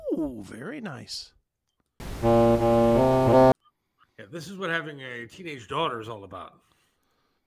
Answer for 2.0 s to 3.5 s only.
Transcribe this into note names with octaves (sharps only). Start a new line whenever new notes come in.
A#2
A#2
C3
A#2
C3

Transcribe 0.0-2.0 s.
Ooh, very nice.